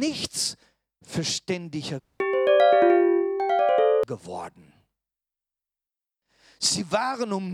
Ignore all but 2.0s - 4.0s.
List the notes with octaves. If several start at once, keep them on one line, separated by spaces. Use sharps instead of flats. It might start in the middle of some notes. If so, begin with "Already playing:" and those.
G4
C5
D5
F5
G4
F4
G4
G5
F5
D5
C5
A4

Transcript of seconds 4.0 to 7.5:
geworden. Sie waren um